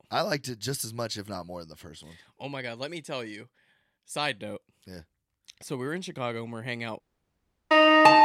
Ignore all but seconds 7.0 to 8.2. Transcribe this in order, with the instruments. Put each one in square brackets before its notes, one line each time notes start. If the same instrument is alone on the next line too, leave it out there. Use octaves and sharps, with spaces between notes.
[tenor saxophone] D#4
[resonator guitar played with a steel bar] A5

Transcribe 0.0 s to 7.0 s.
I liked it just as much, if not more, than the first one. Oh my god, let me tell you. Side note. Yeah. So we were in Chicago and we are hanging out